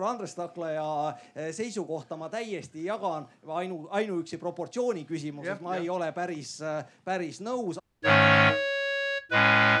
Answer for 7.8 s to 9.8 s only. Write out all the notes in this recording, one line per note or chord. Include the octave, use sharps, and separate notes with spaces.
G#2 D#3 A3 C#4 C#5
A2 G#3 C#4 B4